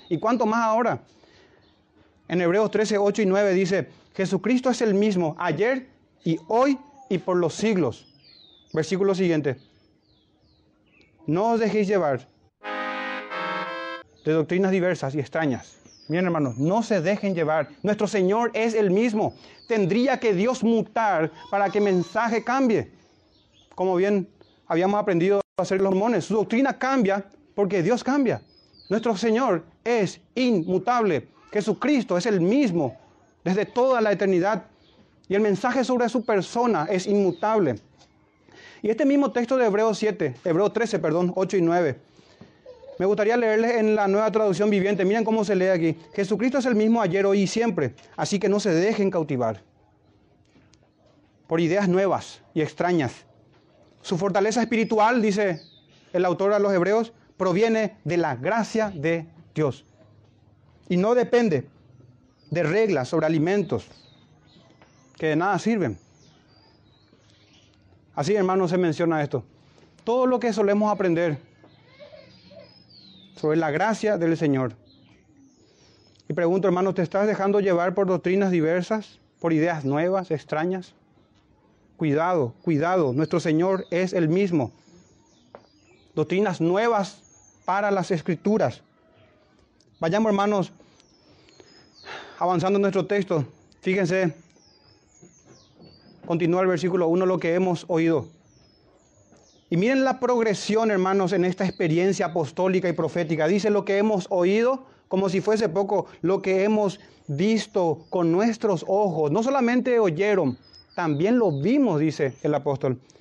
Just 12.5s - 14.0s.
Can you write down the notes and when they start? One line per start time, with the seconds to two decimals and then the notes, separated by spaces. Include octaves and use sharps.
12.63 G#3 B3 C4 D#4 G#4
13.29 E3 F#3 D#4 A4 C5
13.65 E4 C5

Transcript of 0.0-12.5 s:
¿Y cuánto más ahora? En Hebreos 13, 8 y 9 dice, Jesucristo es el mismo ayer y hoy y por los siglos. Versículo siguiente. No os dejéis llevar